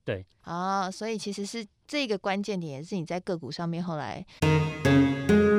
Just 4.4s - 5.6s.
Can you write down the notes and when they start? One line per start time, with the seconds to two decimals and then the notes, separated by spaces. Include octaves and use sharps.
4.42 D#3 D#4
4.85 C#3 C#4
5.29 G#3